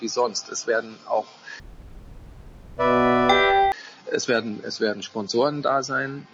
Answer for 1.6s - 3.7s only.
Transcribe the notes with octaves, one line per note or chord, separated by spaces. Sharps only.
B2 B4 D5 E5
G4 G5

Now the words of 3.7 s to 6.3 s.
es werden, es werden Sponsoren da sein,